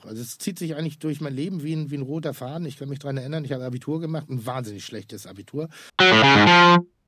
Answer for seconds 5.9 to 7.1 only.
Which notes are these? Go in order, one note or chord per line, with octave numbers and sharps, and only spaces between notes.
F#3
A2
C#3
G#2
F3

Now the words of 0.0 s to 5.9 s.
Also es zieht sich eigentlich durch mein Leben wie ein, wie ein roter Faden. Ich kann mich dran erinnern, ich habe Abitur gemacht, ein wahnsinnig schlechtes Abitur.